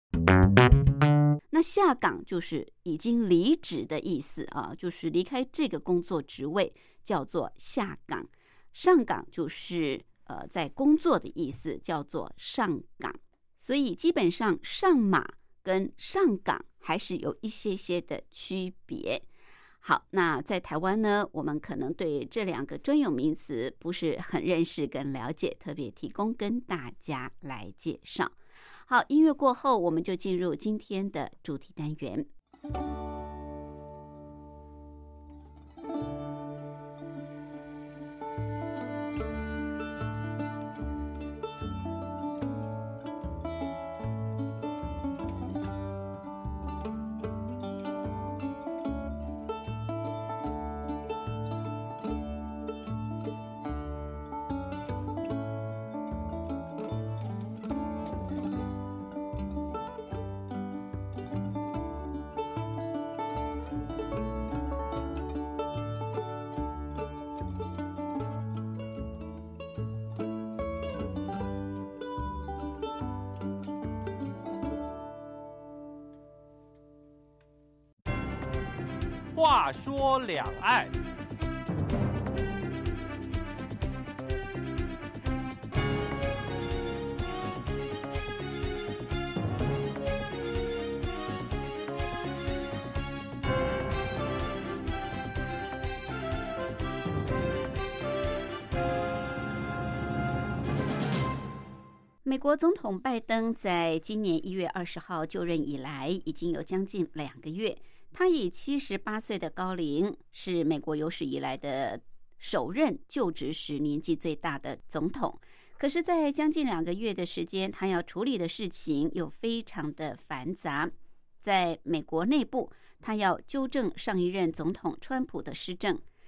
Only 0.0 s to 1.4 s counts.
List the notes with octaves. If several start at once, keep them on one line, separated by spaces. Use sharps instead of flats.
E2
F#2
G2
B2
C#3
C#3
D3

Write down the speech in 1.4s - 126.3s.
那下岗就是已经离职的意思啊，就是离开这个工作职位，叫做下岗。上岗就是呃在工作的意思，叫做上岗。所以基本上上马跟上岗还是有一些些的区别。好，那在台湾呢，我们可能对这两个专有名词不是很认识跟了解，特别提供跟大家来介绍。好，音乐过后，我们就进入今天的主题单元。话说两岸。美国总统拜登在今年一月二十号就任以来，已经有将近两个月。他以七十八岁的高龄，是美国有史以来的首任就职时年纪最大的总统。可是，在将近两个月的时间，他要处理的事情又非常的繁杂。在美国内部，他要纠正上一任总统川普的施政。